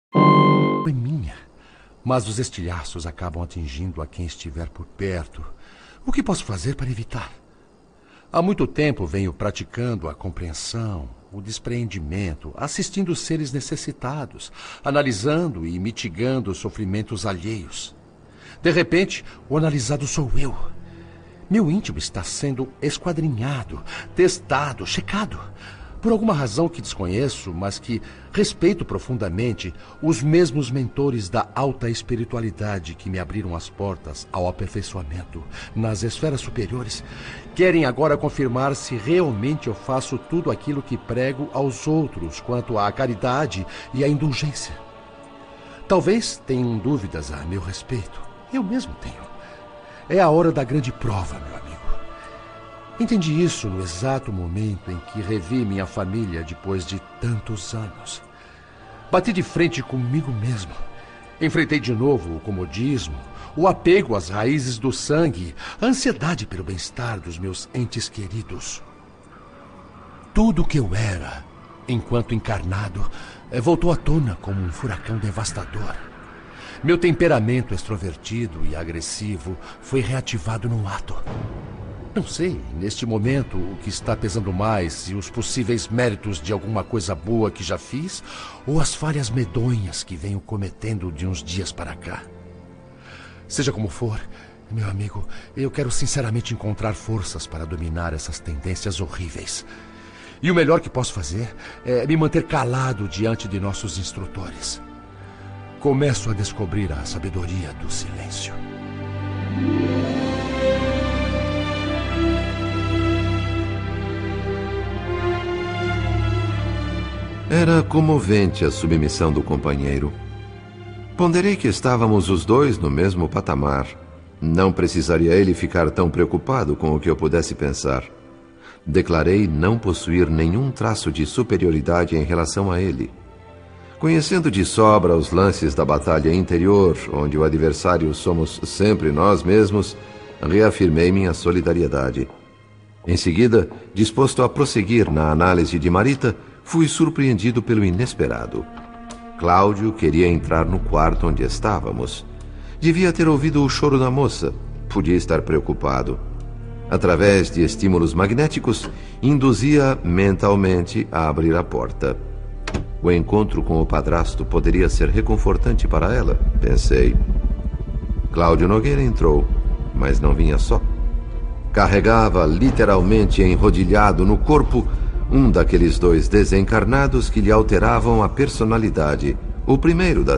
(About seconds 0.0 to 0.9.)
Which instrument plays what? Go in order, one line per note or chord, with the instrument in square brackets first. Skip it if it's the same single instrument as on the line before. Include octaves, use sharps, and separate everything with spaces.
[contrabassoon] G1 [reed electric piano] D3 D#3 F#3 [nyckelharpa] C6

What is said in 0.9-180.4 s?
é minha, mas os estilhaços acabam atingindo a quem estiver por perto. O que posso fazer para evitar? Há muito tempo venho praticando a compreensão, o despreendimento, assistindo seres necessitados, analisando e mitigando os sofrimentos alheios. De repente, o analisado sou eu. Meu íntimo está sendo esquadrinhado, testado, checado. Por alguma razão que desconheço, mas que respeito profundamente, os mesmos mentores da alta espiritualidade que me abriram as portas ao aperfeiçoamento nas esferas superiores querem agora confirmar se realmente eu faço tudo aquilo que prego aos outros quanto à caridade e à indulgência. Talvez tenham dúvidas a meu respeito. Eu mesmo tenho. É a hora da grande prova, meu amigo. Entendi isso no exato momento em que revi minha família depois de tantos anos. Bati de frente comigo mesmo. Enfrentei de novo o comodismo, o apego às raízes do sangue, a ansiedade pelo bem-estar dos meus entes queridos. Tudo o que eu era, enquanto encarnado, eh, voltou à tona como um furacão devastador. Meu temperamento extrovertido e agressivo foi reativado no ato. Não sei, neste momento, o que está pesando mais, se os possíveis méritos de alguma coisa boa que já fiz ou as falhas medonhas que venho cometendo de uns dias para cá. Seja como for, meu amigo, eu quero sinceramente encontrar forças para dominar essas tendências horríveis. E o melhor que posso fazer é me manter calado diante de nossos instrutores. Começo a descobrir a sabedoria do silêncio. Era comovente a submissão do companheiro. Ponderei que estávamos os dois no mesmo patamar. Não precisaria ele ficar tão preocupado com o que eu pudesse pensar. Declarei não possuir nenhum traço de superioridade em relação a ele. Conhecendo de sobra os lances da batalha interior, onde o adversário somos sempre nós mesmos, reafirmei minha solidariedade. Em seguida, disposto a prosseguir na análise de Marita, fui surpreendido pelo inesperado. Cláudio queria entrar no quarto onde estávamos. Devia ter ouvido o choro da moça. Podia estar preocupado. Através de estímulos magnéticos, induzia mentalmente a abrir a porta. O encontro com o padrasto poderia ser reconfortante para ela, pensei. Cláudio Nogueira entrou, mas não vinha só. Carregava literalmente enrodilhado no corpo um daqueles dois desencarnados que lhe alteravam a personalidade, o primeiro da